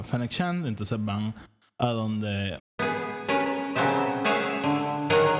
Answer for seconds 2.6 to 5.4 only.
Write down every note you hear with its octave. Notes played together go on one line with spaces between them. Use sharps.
B3 G#4
C#4 A#4 B4
C#3 F#3 B3 C4 E5
C#4 F#4 G#4 E5 F5
D3
D#3 F#3 G#4 A#4 F#5 G#5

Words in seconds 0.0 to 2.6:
Fennec Shan. Entonces van a donde